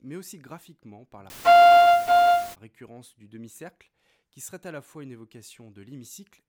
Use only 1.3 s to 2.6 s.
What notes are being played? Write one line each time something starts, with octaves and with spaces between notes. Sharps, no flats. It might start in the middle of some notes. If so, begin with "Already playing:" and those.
F5
F5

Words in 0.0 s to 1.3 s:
mais aussi graphiquement par la